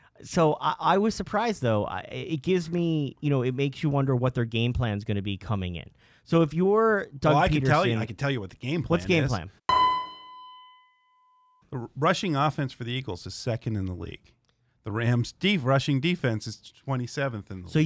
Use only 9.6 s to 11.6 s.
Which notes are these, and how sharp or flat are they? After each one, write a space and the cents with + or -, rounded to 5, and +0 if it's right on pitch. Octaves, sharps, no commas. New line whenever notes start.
B5 +30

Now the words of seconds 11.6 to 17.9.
The rushing offense for the Eagles is second in the league. The Rams' deep rushing defense is 27th in the so league.